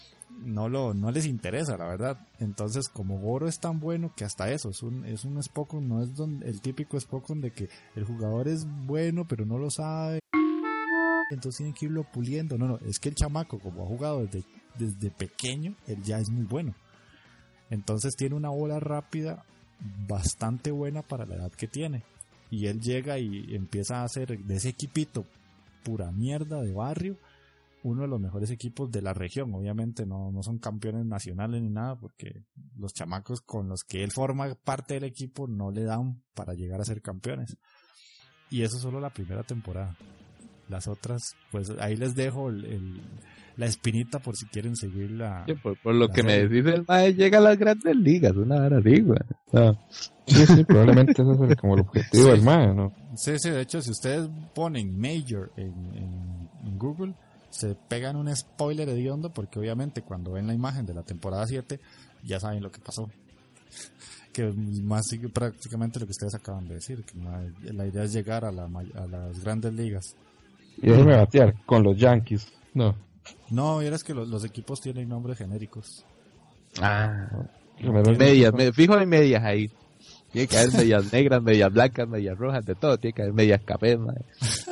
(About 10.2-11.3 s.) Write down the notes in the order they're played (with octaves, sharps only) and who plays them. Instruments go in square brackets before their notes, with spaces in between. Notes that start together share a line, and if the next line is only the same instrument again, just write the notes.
[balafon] D#4 [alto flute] F4
[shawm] A4
[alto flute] E4 [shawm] A5